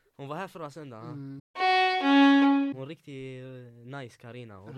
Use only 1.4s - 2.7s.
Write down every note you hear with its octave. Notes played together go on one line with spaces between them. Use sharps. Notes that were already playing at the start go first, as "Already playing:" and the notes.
F#4
C#4